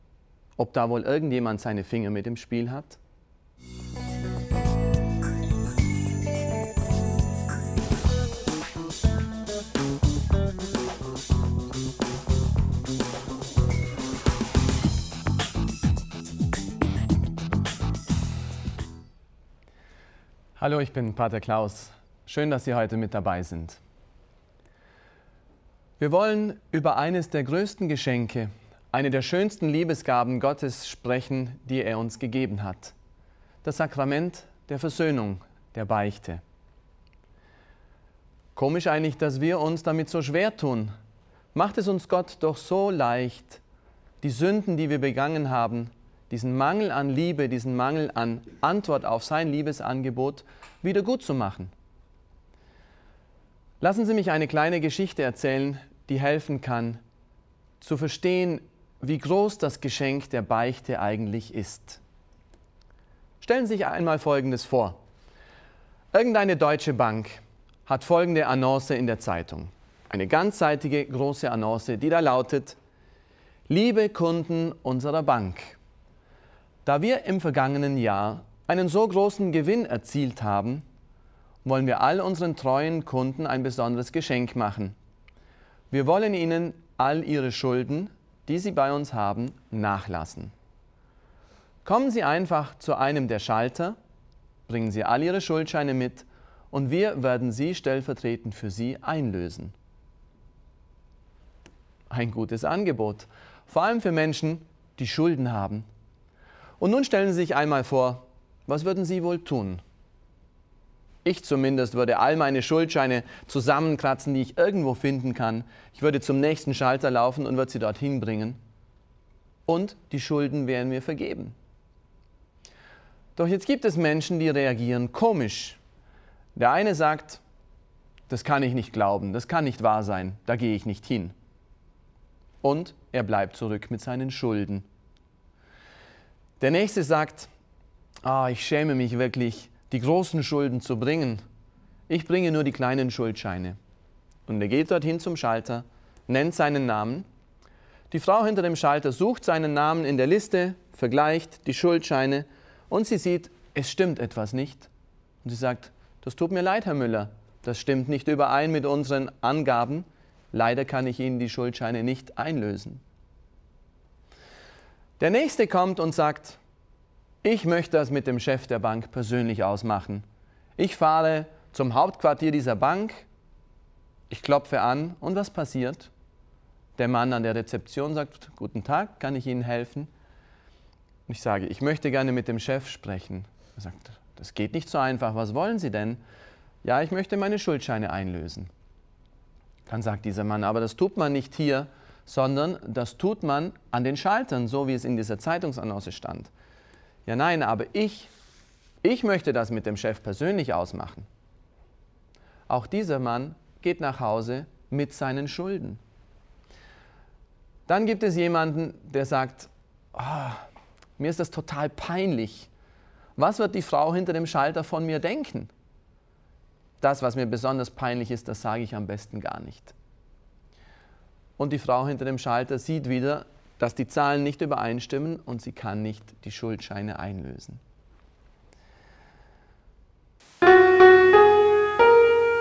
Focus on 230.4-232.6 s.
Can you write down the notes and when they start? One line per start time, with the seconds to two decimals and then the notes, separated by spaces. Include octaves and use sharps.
230.62 F4
230.67 F#4
231.00 F#4
231.33 G#4
231.99 A#4